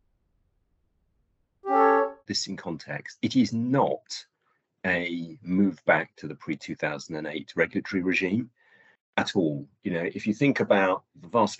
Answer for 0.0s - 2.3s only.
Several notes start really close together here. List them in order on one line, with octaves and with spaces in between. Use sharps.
G4 C#4 A4 C#5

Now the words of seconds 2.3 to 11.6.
this in context. It is not a move back to the pre 2008 regulatory regime at all. You know, if you think about the vast